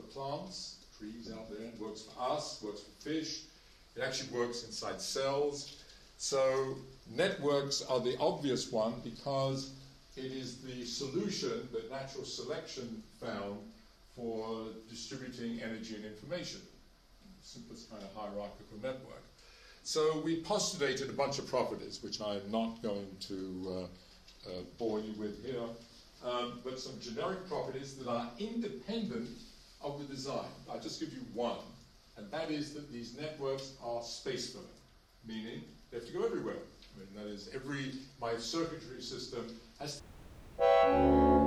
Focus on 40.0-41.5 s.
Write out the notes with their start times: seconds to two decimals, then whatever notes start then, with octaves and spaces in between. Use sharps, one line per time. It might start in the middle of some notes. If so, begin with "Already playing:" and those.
40.60 B4 C#5 E5 G5
40.85 D2 C#4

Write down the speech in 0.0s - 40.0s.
plants, trees out there, it works for us, works for fish, it actually works inside cells. So, networks are the obvious one because it is the solution that natural selection found for distributing energy and information. Simplest kind of hierarchical network. So we postulated a bunch of properties, which I'm not going to uh, uh, bore you with here, um, but some generic properties that are independent of the design. I'll just give you one, and that is that these networks are space filling, meaning they have to go everywhere. I mean, that is, every my circulatory system has